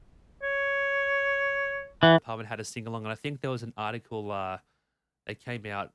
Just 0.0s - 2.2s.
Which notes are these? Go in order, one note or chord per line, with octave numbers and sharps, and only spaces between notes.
C#5
E3 F#5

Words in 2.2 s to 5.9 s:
pub and had a sing along. And I think there was an article uh, that came out.